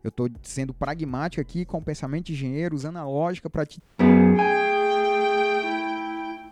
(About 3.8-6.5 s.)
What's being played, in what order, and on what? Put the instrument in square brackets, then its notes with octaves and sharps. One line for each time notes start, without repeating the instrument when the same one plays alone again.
[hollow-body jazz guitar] F#2 B3 [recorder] G#4
[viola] A3 G5 [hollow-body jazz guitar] G#5
[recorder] E4